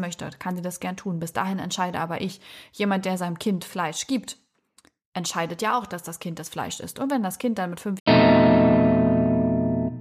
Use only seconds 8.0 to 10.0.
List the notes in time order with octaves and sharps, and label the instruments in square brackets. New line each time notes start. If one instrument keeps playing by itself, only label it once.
[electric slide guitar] F2 B2 A3 D#4